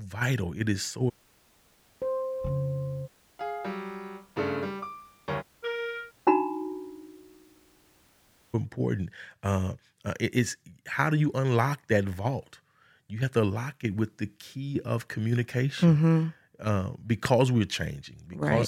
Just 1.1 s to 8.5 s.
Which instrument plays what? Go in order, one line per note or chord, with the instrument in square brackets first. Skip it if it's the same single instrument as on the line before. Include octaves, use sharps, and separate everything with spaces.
[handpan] C5
[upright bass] F2 C#3
[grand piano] G#4 F5
F#3 G3
F#1 G2 C#3 A3 D4 A4
G3
D6
F#1 D2 G3 A#4 C#5
[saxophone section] A#4
[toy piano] D4 D#4 F#4 A#5 B5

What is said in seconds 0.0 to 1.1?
vital. It is so